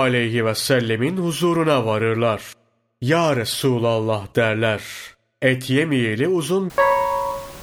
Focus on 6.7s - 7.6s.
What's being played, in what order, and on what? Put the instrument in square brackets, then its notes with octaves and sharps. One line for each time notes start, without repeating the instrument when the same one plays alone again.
[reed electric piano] C#5 A#5 B5 C#6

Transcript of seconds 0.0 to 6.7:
aleyhi ve sellemin huzuruna varırlar. Ya Resulallah derler. Et yemeyeli uzun